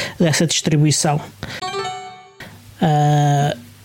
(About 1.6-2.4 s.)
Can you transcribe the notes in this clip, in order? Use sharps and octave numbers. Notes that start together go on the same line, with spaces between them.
F#4
G5
G4
A4
F#5